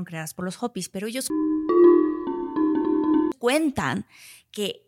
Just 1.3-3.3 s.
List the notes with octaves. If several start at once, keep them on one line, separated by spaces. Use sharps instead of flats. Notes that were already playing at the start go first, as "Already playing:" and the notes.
Already playing: D#4
F4
D#4
C#4
D#4
C#4
D#4
D#4
C#4